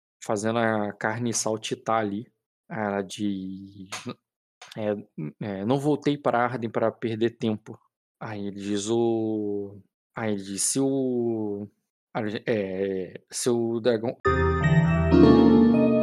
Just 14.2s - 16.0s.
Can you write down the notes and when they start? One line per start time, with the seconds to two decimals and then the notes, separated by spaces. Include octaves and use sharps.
14.25 E2 C3 G4 A#5 D#6 A6
14.60 G1 D3 E3 A#6
14.85 E2 G4 E5
15.11 F3 A#3 C#4 D#4 F4
15.23 C3 G#3 A#3 D4 A4
15.74 D#5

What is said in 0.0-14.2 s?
Fazendo a carne saltitar ali. Ela diz. é, é, não voltei para Arden para perder tempo. Aí ele diz o. Aí ele diz: se o. É, se o dragão.